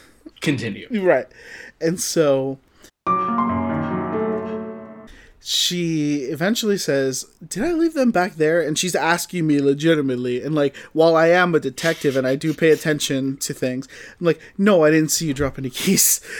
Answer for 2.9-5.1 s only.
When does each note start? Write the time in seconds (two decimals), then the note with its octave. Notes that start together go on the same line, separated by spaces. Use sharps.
3.07 F#3 D6
3.28 A#3
3.38 C6
3.49 F#2
3.70 D#3
3.91 F#3
4.13 A3
4.33 A3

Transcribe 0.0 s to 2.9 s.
continue. right. And so